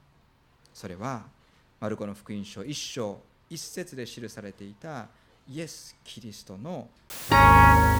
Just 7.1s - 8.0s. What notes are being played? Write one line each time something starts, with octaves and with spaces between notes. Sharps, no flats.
G#1 D#2 C#4 A#5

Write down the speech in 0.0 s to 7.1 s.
それは マルコの福音書1章1節で記されていた イエス・キリストの